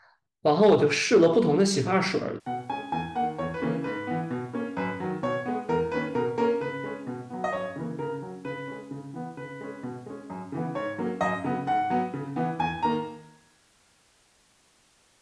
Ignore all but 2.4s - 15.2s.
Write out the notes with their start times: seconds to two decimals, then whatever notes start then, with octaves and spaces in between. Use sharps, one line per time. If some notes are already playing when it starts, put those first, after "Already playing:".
2.46 B2 F#5
2.70 G#3 C#4 G#5
2.92 E2 G#5
3.15 A#3 F#5
3.20 D#3
3.38 E2 C#5
3.54 B4
3.62 C#3 E3 A#3 C#4
3.84 G#2 B4
4.07 E3 B3
4.31 B2
4.53 A#3 C#4
4.77 F#2 B4
5.00 D#3 F#3
5.23 B2 C#5
5.45 G#3 B3
5.68 E2 A#4
5.92 D#3 A#3 C#4 B4
6.15 B2 A#4
6.38 A#3 C#4 A#4
6.60 C#3 B4
6.84 G#3 C#4
7.07 B2
7.30 F#3 B3
7.44 D#5
7.52 F#2 C#5
7.76 C#3 E3 A#3
7.99 C#3 A#4
8.22 F#3 C#4
8.45 C#3 B4
8.68 G#3 C#4
8.91 C#3
9.13 E3 B3
9.37 C#3 B4
9.61 G#3 C#4
9.83 B2
10.06 G#3 C#4
10.30 F#2
10.52 C#3 E3 B3
10.75 G#2 C#5
10.98 F#3 A#3 C#4
11.21 F#2 D#5
11.44 C#3 F#3 B3
11.67 G#2 F#5
11.90 F#3 B3
12.14 C#3
12.36 E3 B3
12.59 E2 G#5
12.83 D#3 A#3 A#5